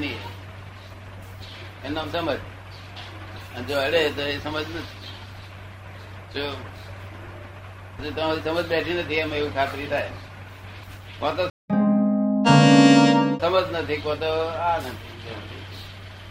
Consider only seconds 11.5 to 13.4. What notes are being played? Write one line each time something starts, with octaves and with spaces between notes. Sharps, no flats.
G#3 C4
D3 A#3 C#4 B4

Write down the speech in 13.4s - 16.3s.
સમજ નથી કો તો આ નથી.